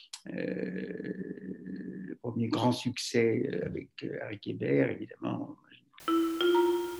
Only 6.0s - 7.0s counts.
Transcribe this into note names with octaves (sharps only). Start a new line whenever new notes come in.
E4
F4
A#5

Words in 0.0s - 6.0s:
euh, premier grand succès avec Harry Kébert, évidemment.